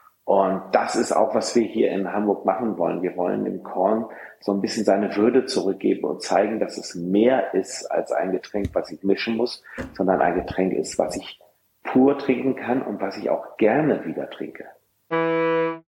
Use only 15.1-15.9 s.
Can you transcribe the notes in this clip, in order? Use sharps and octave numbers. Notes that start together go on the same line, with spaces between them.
E3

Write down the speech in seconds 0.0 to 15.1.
Und das ist auch, was wir hier in Hamburg machen wollen. Wir wollen dem Korn so ein bisschen seine Würde zurückgeben und zeigen, dass es mehr ist als ein Getränk, was ich mischen muss, sondern ein Getränk ist, was ich pur trinken kann und was ich auch gerne wieder trinke.